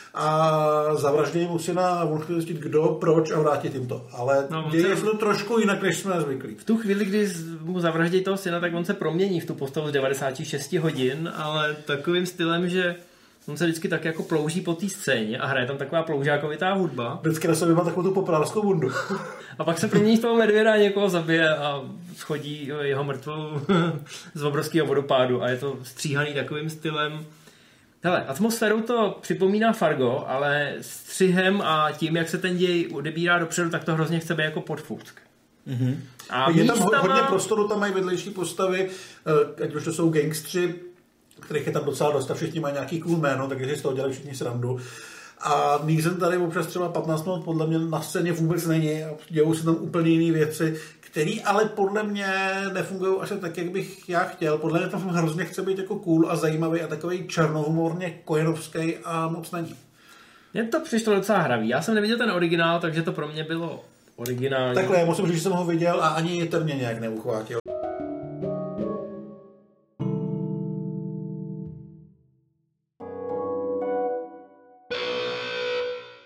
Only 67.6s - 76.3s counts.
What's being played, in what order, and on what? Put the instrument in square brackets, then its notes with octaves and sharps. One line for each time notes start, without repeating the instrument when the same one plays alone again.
[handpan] F#4 D#5 E5
E4 F5 F#5
D4
D3
F#3 G4 C#5 D#5
G#3 E4 G4 A4 C#5 D5
[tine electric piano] C3 D#3 F#3 G3 E4 A4
[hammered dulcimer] F#2 B2 G#4 D6
G2 E3 C#4
B4 D5 F#5
[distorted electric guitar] B4 C#5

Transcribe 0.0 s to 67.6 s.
a zavraždí mu syna a on chce zjistit, kdo, proč a vrátit jim to. Ale no, děje se to trošku jinak, než jsme zvyklí. V tu chvíli, kdy mu zavraždí toho syna, tak on se promění v tu postavu z 96 hodin, ale takovým stylem, že on se vždycky tak jako plouží po té scéně a hraje tam taková ploužákovitá hudba. Vždycky na sobě má takovou tu poprárskou bundu. a pak se promění z toho medvěda a někoho zabije a schodí jeho mrtvou z obrovského vodopádu a je to stříhaný takovým stylem. Hele, atmosférou to připomíná Fargo, ale střihem a tím, jak se ten děj odebírá dopředu, tak to hrozně chce být jako podfuck. Mm-hmm. A je tam hodně prostoru, tam mají vedlejší postavy, eh, ať už to jsou gangstři, kterých je tam docela dost a všichni mají nějaký cool jméno, takže si z toho dělají všichni srandu. A Neeson tady občas třeba 15 minut podle mě na scéně vůbec není a dějou se tam úplně jiné věci, které ale podle mě nefungují až tak, jak bych já chtěl. Podle mě to hrozně chce být jako cool a zajímavý a takový černohumorně kojenovský a moc není. Mně to přišlo docela hravý. Já jsem neviděl ten originál, takže to pro mě bylo originální. Takhle, musím říct, že jsem ho viděl a ani ten mě nějak neuchvátil.